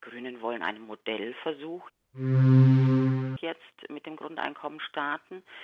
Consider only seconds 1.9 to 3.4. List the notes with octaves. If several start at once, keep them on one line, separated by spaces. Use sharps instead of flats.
C3